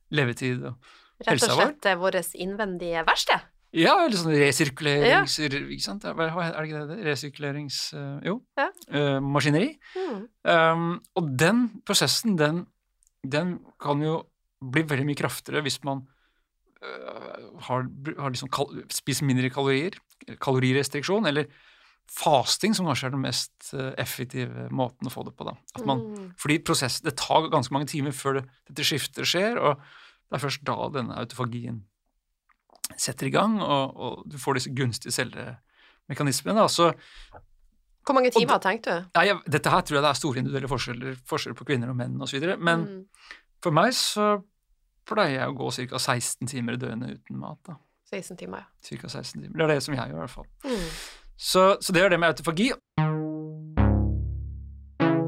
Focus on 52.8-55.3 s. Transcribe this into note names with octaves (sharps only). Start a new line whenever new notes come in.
D#3
C#2 G#2
C#3 E3